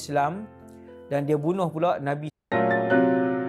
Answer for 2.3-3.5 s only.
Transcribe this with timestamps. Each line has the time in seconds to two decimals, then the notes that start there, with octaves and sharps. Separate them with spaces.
2.52 A#2 F#3 A3 C#4 F4 A#6
2.71 A6
2.90 C3 F#3 C4 F4 F#6